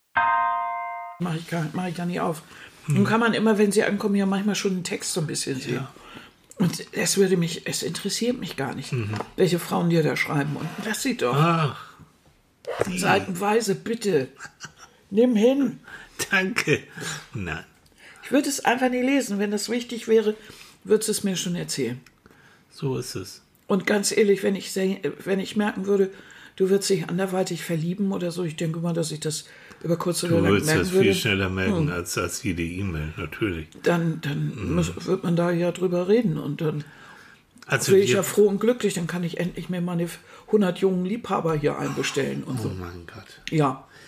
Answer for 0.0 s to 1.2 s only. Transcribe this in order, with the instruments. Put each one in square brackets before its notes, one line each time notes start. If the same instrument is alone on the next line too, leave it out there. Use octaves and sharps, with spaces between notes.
[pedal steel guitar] F5 A#5 C6 D#6 G6